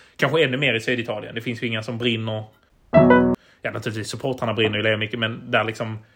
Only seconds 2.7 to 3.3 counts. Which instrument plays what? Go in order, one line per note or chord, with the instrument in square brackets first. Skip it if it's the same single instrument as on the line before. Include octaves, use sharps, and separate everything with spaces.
[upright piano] E2 B2 F#3 E5
B4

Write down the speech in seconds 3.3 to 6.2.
Ja, naturligtvis supportrarna brinner ju lika mycket, men där liksom